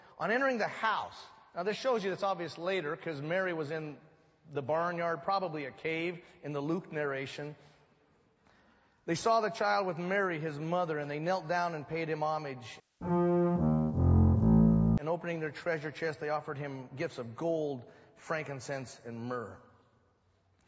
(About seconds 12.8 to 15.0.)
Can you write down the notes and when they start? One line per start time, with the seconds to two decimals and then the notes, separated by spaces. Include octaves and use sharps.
13.03 F3
13.60 D#2
13.95 F1
14.37 A1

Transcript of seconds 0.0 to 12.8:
On entering the house, now this shows you that's obvious later because Mary was in the barnyard, probably a cave in the Luke narration. They saw the child with Mary, his mother, and they knelt down and paid him homage.